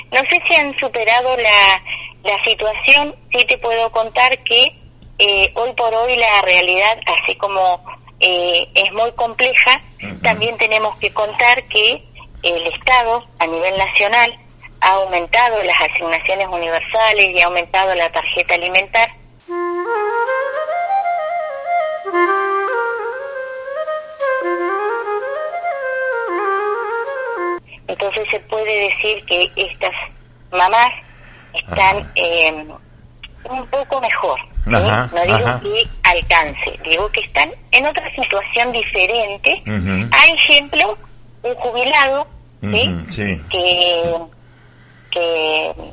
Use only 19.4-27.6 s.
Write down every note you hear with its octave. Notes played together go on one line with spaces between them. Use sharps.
F4
A#4
G#4
A#4
C5
C#5
C#5
D#5
D#5
F5
G5
F5
D#5
F5
D#5
C#5
F5
D#5
G4
F4
G4
C5
A#4
G#4
A#4
C5
C#5
C5
C#5
D#5
D#5
C#5
C5
F4
F4
G4
G#4
A#4
G#4
C5
C#5
D#5
F5
F5
C#5
C5
A#4
F4
G#4
G4
G#4
A#4
G#4
A#4
C#5
C5
A#4
F4